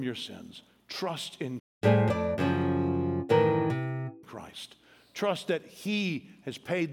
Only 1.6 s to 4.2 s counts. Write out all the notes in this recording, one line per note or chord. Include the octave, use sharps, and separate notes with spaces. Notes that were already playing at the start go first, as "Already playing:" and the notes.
A2 G3 G#4 C5 G#5
F2 D5
F#2 C#3 E3 F3
F#2 A2 D#3 E3 A#4
C3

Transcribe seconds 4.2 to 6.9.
Christ. Trust that He has paid